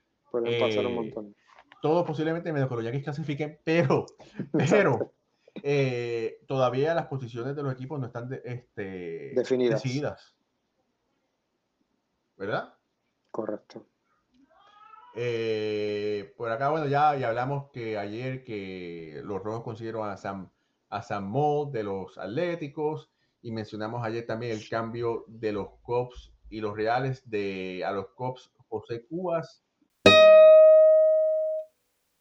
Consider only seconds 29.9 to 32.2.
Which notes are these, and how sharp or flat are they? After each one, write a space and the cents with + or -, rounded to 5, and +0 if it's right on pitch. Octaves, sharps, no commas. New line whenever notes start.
D#5 +15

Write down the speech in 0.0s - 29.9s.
Pueden pasar un montón todo posiblemente menos que los Yankees clasifiquen, pero, pero eh, todavía las posiciones de los equipos no están este, Definidas. decididas. ¿Verdad? Correcto. Eh, por acá, bueno, ya, ya hablamos que ayer que los rojos consiguieron a Sam, a Sam de los Atléticos y mencionamos ayer también el cambio de los Cops y los Reales de a los Cops José Cubas